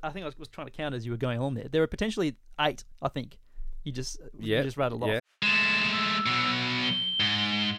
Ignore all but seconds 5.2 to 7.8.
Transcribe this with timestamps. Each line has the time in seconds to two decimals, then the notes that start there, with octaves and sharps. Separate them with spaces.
5.43 G#3 A3 E7
5.93 E6
6.26 B2 F#3
6.83 G7
7.20 G#2